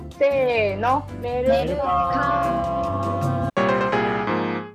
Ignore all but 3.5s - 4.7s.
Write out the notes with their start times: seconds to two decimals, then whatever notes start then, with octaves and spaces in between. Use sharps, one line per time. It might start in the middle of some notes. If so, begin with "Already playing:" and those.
3.57 C2 A#2 G3 C#5
3.69 C5
3.81 C5
3.92 C2 A#2 G3 G#4
4.27 G#2 F3 A#3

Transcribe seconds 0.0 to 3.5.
せーの。メルカン